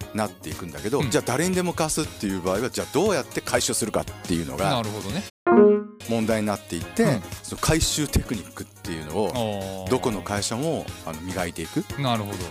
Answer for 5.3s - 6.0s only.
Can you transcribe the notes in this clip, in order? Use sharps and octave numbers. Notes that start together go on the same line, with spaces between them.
F4
A#3
G#3